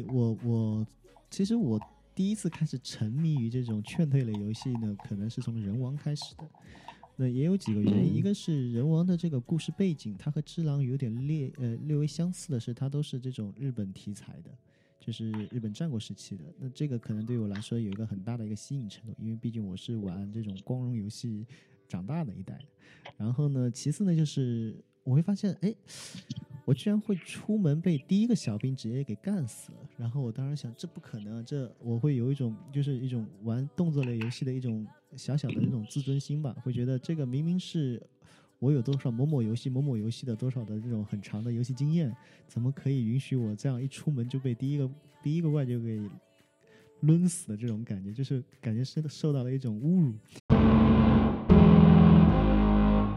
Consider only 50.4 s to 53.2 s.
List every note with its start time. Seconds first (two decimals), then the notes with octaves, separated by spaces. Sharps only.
50.50 F#1 C2 A3
51.49 D1 E2 F#3 G#3
52.29 G#1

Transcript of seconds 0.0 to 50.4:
我我其实我。第一次开始沉迷于这种劝退类游戏呢，可能是从人王开始的。那也有几个原因，一个是人王的这个故事背景，它和只狼有点略呃略微相似的是，它都是这种日本题材的，就是日本战国时期的。那这个可能对我来说有一个很大的一个吸引程度，因为毕竟我是玩这种光荣游戏长大的一代。然后呢，其次呢，就是我会发现，哎。我居然会出门被第一个小兵直接给干死了，然后我当时想，这不可能，这我会有一种就是一种玩动作类游戏的一种小小的那种自尊心吧，会觉得这个明明是我有多少某某游戏某某游戏的多少的这种很长的游戏经验，怎么可以允许我这样一出门就被第一个第一个怪就给。抡死的这种感觉，就是感觉是受到了一种侮辱，